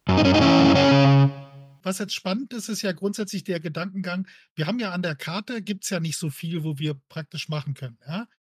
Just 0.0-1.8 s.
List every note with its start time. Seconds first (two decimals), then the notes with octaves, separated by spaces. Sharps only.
0.09 F#2
0.17 D#4
0.25 F#2 C#4
0.34 D#4
0.41 E3 C#4 E4
0.59 F#2
0.75 C#3 C#4
0.91 C#3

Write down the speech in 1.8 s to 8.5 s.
was jetzt spannend ist, ist ja grundsätzlich der Gedankengang. Wir haben ja an der Karte gibt's ja nicht so viel, wo wir praktisch machen können, ja.